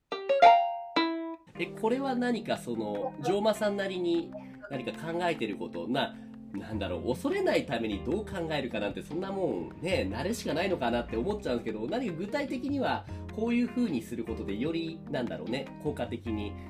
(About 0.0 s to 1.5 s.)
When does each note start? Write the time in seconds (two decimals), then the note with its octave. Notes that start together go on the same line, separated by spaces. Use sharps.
0.12 G4
0.29 C#5
0.42 F5 G5 G#5 A#5
0.96 E4